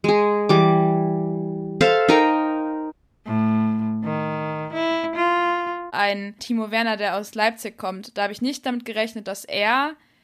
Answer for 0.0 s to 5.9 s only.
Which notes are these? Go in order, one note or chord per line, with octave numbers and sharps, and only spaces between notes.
G#3 G#4
E3 G3 D6
A4 C5 E5 F5
D#4 A#4 G5
A2
D#3
E4
F4